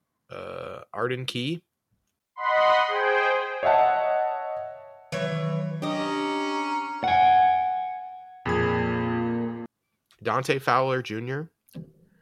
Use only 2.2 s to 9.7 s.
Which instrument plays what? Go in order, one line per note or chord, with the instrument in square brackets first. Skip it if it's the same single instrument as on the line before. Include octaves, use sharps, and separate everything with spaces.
[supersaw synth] D#5 F#5 B5 C6
G#4 C5 G5
[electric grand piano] C#5 D#5 E5 F#5 A5
[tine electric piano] D#3 F#3 [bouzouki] E3 C#5
[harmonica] C#4 A#5 [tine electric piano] D4 [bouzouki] G4 D#5
[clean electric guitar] F#5 G#5
[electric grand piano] F2 G#4 G#6 [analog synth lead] A#2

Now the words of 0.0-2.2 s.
uh, Arden Key,